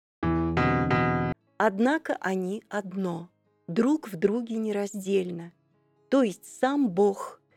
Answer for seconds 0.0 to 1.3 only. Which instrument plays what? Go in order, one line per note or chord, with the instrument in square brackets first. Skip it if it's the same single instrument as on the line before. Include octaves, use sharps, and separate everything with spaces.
[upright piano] E2 [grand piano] E3
[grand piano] B2 [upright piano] D3 G3 C4
[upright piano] E2 [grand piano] B2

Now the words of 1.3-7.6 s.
однако они одно, друг в друге нераздельно. То есть сам Бог,